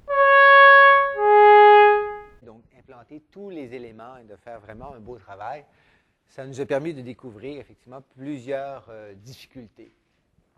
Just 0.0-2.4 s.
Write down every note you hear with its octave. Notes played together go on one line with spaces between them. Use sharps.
C#5
G#4